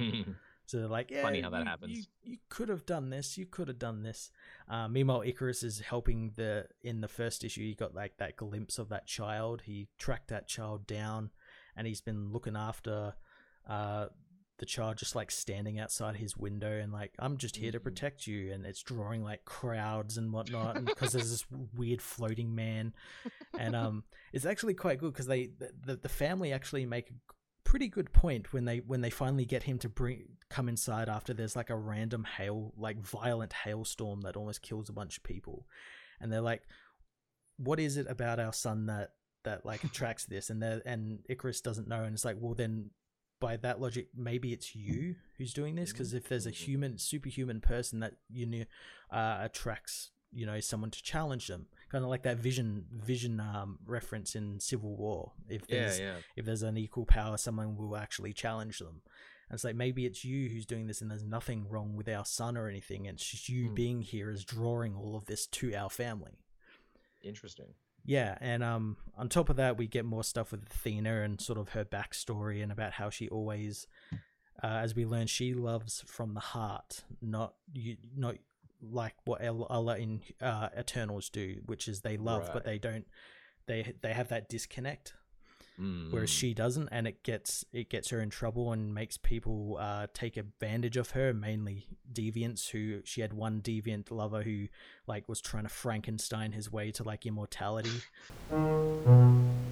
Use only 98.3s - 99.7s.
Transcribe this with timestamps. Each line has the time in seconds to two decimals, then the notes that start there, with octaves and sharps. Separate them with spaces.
98.51 D#3
99.05 B2